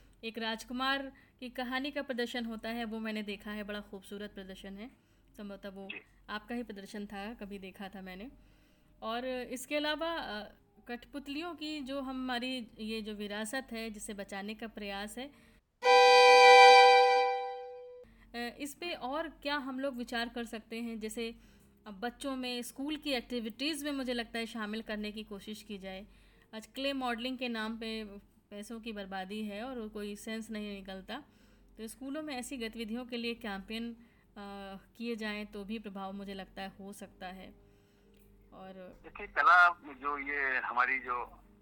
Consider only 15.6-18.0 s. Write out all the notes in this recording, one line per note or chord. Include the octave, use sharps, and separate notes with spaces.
B4 G5